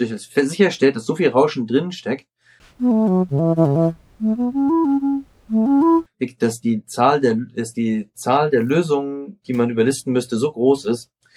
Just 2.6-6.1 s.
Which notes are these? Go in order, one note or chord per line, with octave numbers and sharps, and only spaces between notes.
B3
A3
F#3
C#3
E3
E3
C#3
E3
A3
B3
C#4
E4
C#4
C#4
A3
C#4
E4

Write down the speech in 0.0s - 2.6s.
sicherstellt, dass so viel Rauschen drin steckt,